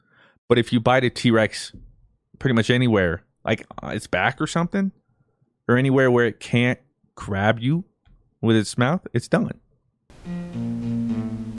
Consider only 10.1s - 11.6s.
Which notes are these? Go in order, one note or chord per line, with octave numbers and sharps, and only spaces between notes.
F3
A#2
A#2
A2